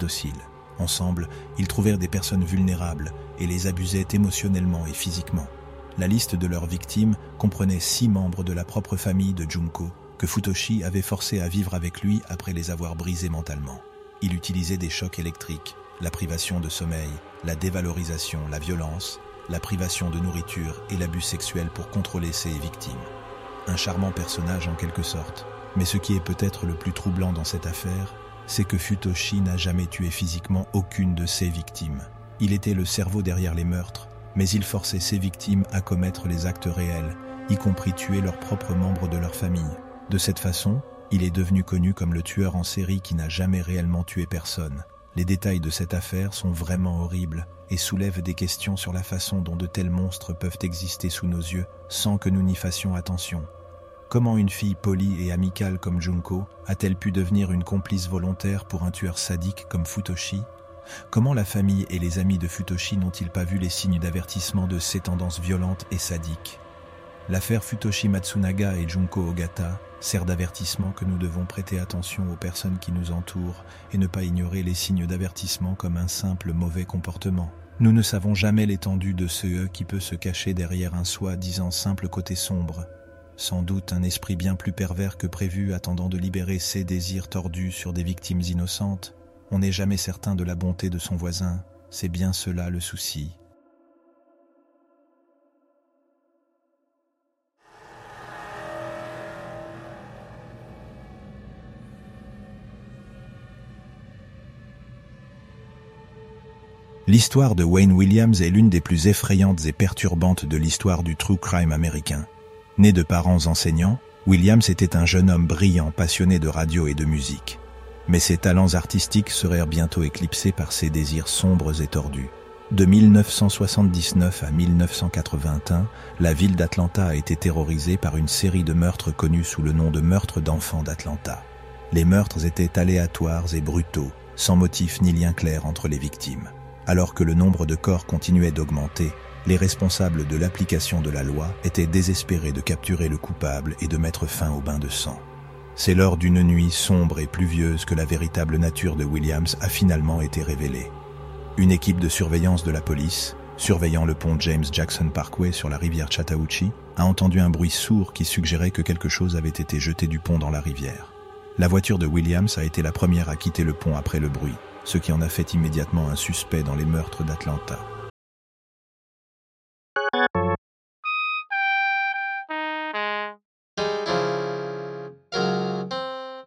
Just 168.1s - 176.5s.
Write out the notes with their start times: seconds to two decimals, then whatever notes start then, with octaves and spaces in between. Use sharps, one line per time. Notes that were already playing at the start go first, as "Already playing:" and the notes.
169.96 G#4 C#5 F#6
170.13 B3 G#4 C#5 F#5 G#6 A6
170.35 F#2 F3 A4 C#5
171.05 D#6
171.52 G5
172.14 G5
172.50 D#4
172.94 G#3
173.78 G3 G#3 D#4
174.06 C#3 F3 D4 E4
175.32 C#2 F#3 A#4 F5
175.91 C4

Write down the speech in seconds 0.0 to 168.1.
docile. Ensemble, ils trouvèrent des personnes vulnérables et les abusaient émotionnellement et physiquement. La liste de leurs victimes comprenait six membres de la propre famille de Junko, que Futoshi avait forcé à vivre avec lui après les avoir brisés mentalement. Il utilisait des chocs électriques, la privation de sommeil, la dévalorisation, la violence, la privation de nourriture et l'abus sexuel pour contrôler ses victimes. Un charmant personnage en quelque sorte. Mais ce qui est peut-être le plus troublant dans cette affaire, c'est que Futoshi n'a jamais tué physiquement aucune de ses victimes. Il était le cerveau derrière les meurtres, mais il forçait ses victimes à commettre les actes réels, y compris tuer leurs propres membres de leur famille. De cette façon, il est devenu connu comme le tueur en série qui n'a jamais réellement tué personne. Les détails de cette affaire sont vraiment horribles et soulèvent des questions sur la façon dont de tels monstres peuvent exister sous nos yeux sans que nous n'y fassions attention. Comment une fille polie et amicale comme Junko a-t-elle pu devenir une complice volontaire pour un tueur sadique comme Futoshi? Comment la famille et les amis de Futoshi n'ont-ils pas vu les signes d'avertissement de ces tendances violentes et sadiques? L'affaire Futoshi Matsunaga et Junko Ogata sert d'avertissement que nous devons prêter attention aux personnes qui nous entourent et ne pas ignorer les signes d'avertissement comme un simple mauvais comportement. Nous ne savons jamais l'étendue de ce E qui peut se cacher derrière un soi-disant simple côté sombre. Sans doute un esprit bien plus pervers que prévu attendant de libérer ses désirs tordus sur des victimes innocentes. On n'est jamais certain de la bonté de son voisin, c'est bien cela le souci. L'histoire de Wayne Williams est l'une des plus effrayantes et perturbantes de l'histoire du true crime américain. Né de parents enseignants, Williams était un jeune homme brillant passionné de radio et de musique. Mais ses talents artistiques seraient bientôt éclipsés par ses désirs sombres et tordus. De 1979 à 1981, la ville d'Atlanta a été terrorisée par une série de meurtres connus sous le nom de meurtres d'enfants d'Atlanta. Les meurtres étaient aléatoires et brutaux, sans motif ni lien clair entre les victimes. Alors que le nombre de corps continuait d'augmenter, les responsables de l'application de la loi étaient désespérés de capturer le coupable et de mettre fin au bain de sang. C'est lors d'une nuit sombre et pluvieuse que la véritable nature de Williams a finalement été révélée. Une équipe de surveillance de la police, surveillant le pont James Jackson Parkway sur la rivière Chattahoochee, a entendu un bruit sourd qui suggérait que quelque chose avait été jeté du pont dans la rivière. La voiture de Williams a été la première à quitter le pont après le bruit, ce qui en a fait immédiatement un suspect dans les meurtres d'Atlanta.